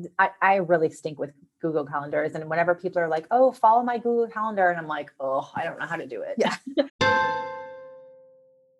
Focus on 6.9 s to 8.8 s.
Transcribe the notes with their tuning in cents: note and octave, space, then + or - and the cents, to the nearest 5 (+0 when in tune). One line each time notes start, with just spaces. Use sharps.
C5 +0 A5 +0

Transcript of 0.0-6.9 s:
I, I really stink with Google calendars, and whenever people are like, "Oh, follow my Google calendar," and I'm like, "Oh, I don't know how to do it." Yeah,